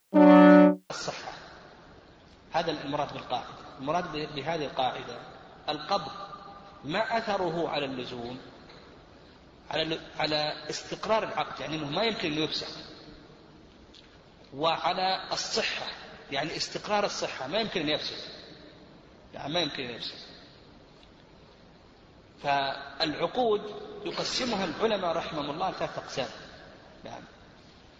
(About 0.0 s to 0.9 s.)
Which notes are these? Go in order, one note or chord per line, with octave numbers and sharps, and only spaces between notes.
F#3 D4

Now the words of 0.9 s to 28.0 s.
الصحة. هذا المراد بالقاعدة. المراد بهذه القاعدة القبض ما أثره على اللزوم على على استقرار العقد يعني إنه ما يمكن إنه يفسخ. وعلى الصحة يعني استقرار الصحة ما يمكن أن يفسد يعني ما يمكن أن يفسد فالعقود يقسمها العلماء رحمهم الله ثلاثة أقسام. نعم.